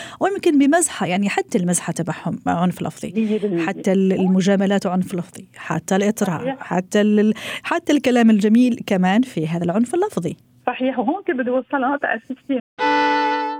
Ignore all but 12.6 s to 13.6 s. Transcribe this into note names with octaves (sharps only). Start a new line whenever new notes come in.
D4 A4 B4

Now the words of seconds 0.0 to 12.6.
أو يمكن بمزحة يعني حتى المزحة تبعهم عنف لفظي حتى المجاملات عنف لفظي حتى الإطراء حتى حتى الكلام الجميل كمان في هذا العنف اللفظي. صحيح وهون بدي أوصل نقطة أساسية.